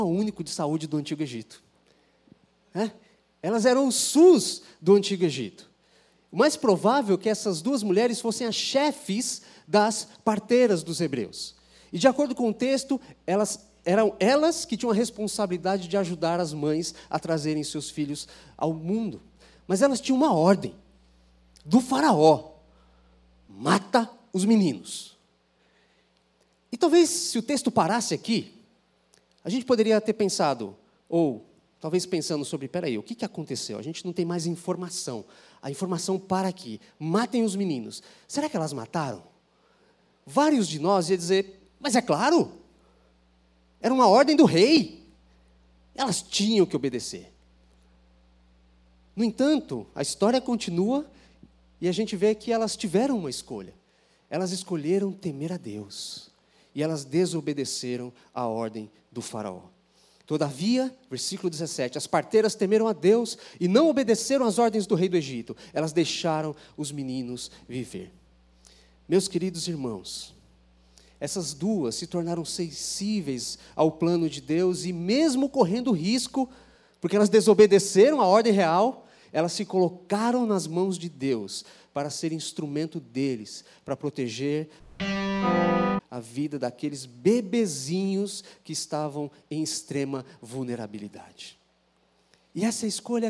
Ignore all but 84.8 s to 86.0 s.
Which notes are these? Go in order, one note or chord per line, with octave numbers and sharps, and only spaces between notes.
G3
G2 F3 B3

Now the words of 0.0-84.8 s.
único de saúde do Antigo Egito. É? Elas eram o SUS do Antigo Egito. O mais provável é que essas duas mulheres fossem as chefes das parteiras dos hebreus. E de acordo com o texto, elas eram elas que tinham a responsabilidade de ajudar as mães a trazerem seus filhos ao mundo. Mas elas tinham uma ordem do faraó: mata os meninos. E talvez se o texto parasse aqui, a gente poderia ter pensado, ou talvez pensando sobre, peraí, o que, que aconteceu? A gente não tem mais informação. A informação para aqui. Matem os meninos. Será que elas mataram? Vários de nós iam dizer, mas é claro, era uma ordem do rei. Elas tinham que obedecer. No entanto, a história continua e a gente vê que elas tiveram uma escolha. Elas escolheram temer a Deus e elas desobedeceram a ordem do Faraó. Todavia, versículo 17: as parteiras temeram a Deus e não obedeceram às ordens do rei do Egito, elas deixaram os meninos viver. Meus queridos irmãos, essas duas se tornaram sensíveis ao plano de Deus e, mesmo correndo risco, porque elas desobedeceram a ordem real, elas se colocaram nas mãos de Deus para ser instrumento deles, para proteger